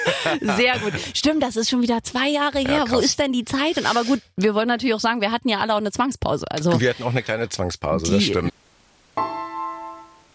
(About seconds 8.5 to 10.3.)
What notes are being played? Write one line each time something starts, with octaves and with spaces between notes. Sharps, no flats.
E4 E5 A5 C6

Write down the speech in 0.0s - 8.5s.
Sehr gut. Stimmt, das ist schon wieder zwei Jahre her. Wo krass. ist denn die Zeit? Und aber gut, wir wollen natürlich auch sagen, wir hatten ja alle auch eine Zwangspause. Also Wir hatten auch eine kleine Zwangspause, das die stimmt.